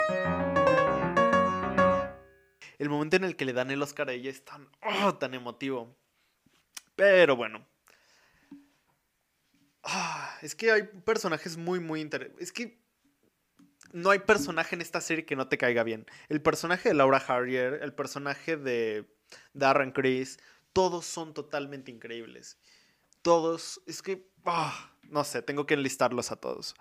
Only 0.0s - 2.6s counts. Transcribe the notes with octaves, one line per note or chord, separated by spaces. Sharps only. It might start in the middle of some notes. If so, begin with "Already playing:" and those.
Already playing: D#5
F#3
F2
C#4
D#3 C#5
D#3 C5
C#5
C2
F3
A#3 C#5
F#2 C#5
F#3
C2
F#2 C#5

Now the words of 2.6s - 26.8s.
el momento en el que le dan el Oscar a ella es tan, oh, tan emotivo. Pero bueno. Ah, es que hay personajes muy, muy interesantes. Es que no hay personaje en esta serie que no te caiga bien. El personaje de Laura Harrier, el personaje de Darren Criss, todos son totalmente increíbles. Todos, es que, ah, no sé, tengo que enlistarlos a todos.